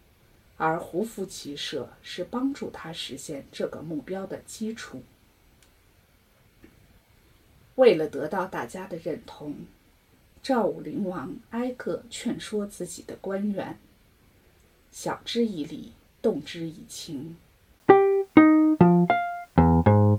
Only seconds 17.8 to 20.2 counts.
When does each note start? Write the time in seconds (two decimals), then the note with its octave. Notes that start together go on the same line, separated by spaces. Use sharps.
17.90 G4
18.37 D#4
18.81 F3
19.10 F5
19.58 E2
19.86 G#2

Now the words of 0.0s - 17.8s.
而胡服骑射是帮助他实现这个目标的基础。为了得到大家的认同，赵武灵王挨个劝说自己的官员。晓之以理，动之以情，